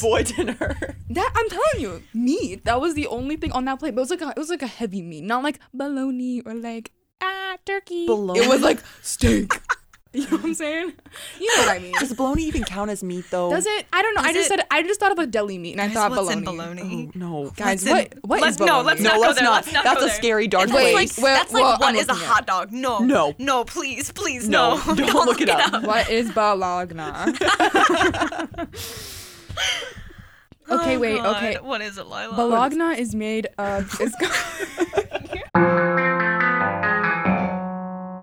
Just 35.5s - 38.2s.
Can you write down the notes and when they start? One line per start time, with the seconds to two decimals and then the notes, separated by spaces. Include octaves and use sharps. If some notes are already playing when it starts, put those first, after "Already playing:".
35.55 E3 F3
35.77 E3
35.97 C4
36.19 A3
36.40 B3
36.61 G2
36.83 G#3
37.03 E3
37.25 F2 F#3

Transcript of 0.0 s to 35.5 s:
Boy dinner. That I'm telling you, meat. That was the only thing on that plate. But it was like a, it was like a heavy meat, not like bologna or like ah turkey. Bologna? It was like steak. you know what I'm saying? You know what I mean? Does bologna even count as meat though? Does it? I don't know. I just it- said I just thought of a deli meat and I Guys, thought what's bologna. in bologna? Oh, no. Guys, in- what what let's- is no, let's no, not go let's there, not. let's not That's a there. scary dark Wait, place. like, well- that's well, like what I'm is a hot at- dog? No, No. no, please, please, No, no, don't look it up. What is bologna? okay, Oh, wait. God, Okay, What is it, Layla? bologna is made of. Is